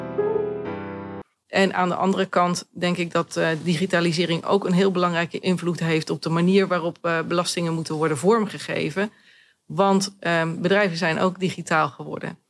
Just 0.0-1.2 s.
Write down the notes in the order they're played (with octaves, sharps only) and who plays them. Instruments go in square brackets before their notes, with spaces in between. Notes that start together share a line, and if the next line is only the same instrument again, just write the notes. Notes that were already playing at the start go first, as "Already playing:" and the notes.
Already playing: [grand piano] E2 B2 G3 C4 E4
[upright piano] G#4
A4
G#4
[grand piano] G2 E3 G3